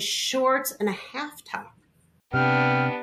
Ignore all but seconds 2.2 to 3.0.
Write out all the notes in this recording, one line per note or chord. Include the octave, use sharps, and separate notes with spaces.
C3 B3 D4 G5 F6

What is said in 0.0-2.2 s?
shorts and a half top,